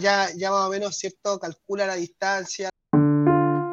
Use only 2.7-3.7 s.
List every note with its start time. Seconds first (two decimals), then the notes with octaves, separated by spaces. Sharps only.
2.93 D3
3.27 F4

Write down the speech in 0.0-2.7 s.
ya, ya más o menos, ¿cierto? Calcula la distancia,